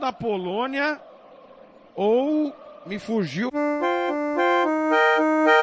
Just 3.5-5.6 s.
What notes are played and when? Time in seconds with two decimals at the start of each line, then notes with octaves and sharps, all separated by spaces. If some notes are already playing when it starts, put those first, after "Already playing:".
3.54 D4
3.81 F4 C5 G5
4.09 D4
4.36 F4 C5 G5
4.64 D#4
4.91 A#4 D#5 G5
5.18 D#4
5.45 A#4 D#5 G5